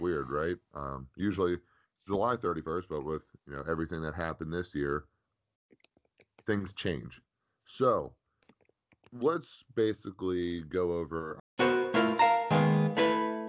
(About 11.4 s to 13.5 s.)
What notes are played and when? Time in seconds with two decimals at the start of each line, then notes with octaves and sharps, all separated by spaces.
11.59 B3 F#4 A#4 C5
11.94 A3 E4 F4 A#4
12.19 A#4 F5 A5 A#5
12.51 D#3 G#3 A#3 B3
12.97 A3 E4 B4